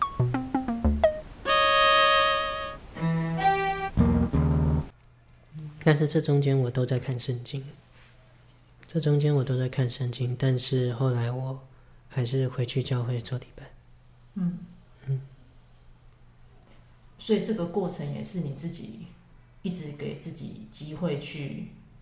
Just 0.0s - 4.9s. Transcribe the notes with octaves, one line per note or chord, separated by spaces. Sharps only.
C#6
B2
C4
C4
A#3
D2
D#5
C#5 D#5
E3
G4
B1 E2 A#3
D#2 C#3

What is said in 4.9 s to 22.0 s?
但是这中间我都在看圣经，这中间我都在看圣经，但是后来我还是回去教会做礼拜。嗯。嗯。所以这个过程也是你自己一直给自己机会去